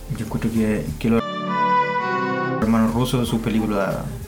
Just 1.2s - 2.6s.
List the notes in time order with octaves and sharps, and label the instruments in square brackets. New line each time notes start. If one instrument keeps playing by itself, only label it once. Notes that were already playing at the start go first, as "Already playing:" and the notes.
Already playing: [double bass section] D3 F#3 A3 [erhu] D5
[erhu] B4
[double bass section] C3 E3 G3 C4 [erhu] F#4